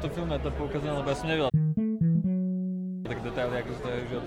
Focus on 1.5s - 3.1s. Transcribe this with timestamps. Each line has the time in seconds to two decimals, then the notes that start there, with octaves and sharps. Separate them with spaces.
1.54 D#3
1.77 A3
2.01 E3
2.15 G#3
2.24 F#3